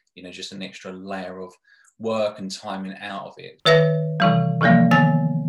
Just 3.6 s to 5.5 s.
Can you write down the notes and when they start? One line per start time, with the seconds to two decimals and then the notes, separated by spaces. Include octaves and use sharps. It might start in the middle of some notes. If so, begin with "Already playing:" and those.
3.65 D#3 B4 E5 A#6
4.20 C3 E3 G3
4.61 C3 E3 F3 G3 A#3
4.91 D#3 B3 A6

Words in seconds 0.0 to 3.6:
you know, just an extra layer of work and timing out of it.